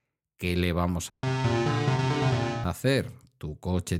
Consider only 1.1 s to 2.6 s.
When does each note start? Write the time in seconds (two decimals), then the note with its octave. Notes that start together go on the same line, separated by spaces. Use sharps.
1.23 C3
1.44 A#2
1.66 D3
1.88 C3
1.99 C3
2.11 D3
2.21 C3
2.32 A#2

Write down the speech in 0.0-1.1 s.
¿Qué le vamos